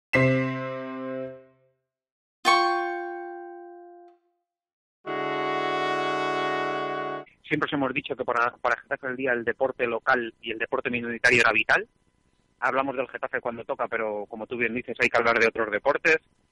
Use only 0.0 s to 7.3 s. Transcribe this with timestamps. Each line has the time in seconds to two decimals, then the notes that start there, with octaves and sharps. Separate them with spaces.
0.13 C3 C4 B6 C7 E7
2.45 F4 G5 C#6
5.07 D3 G#3 E4 F#4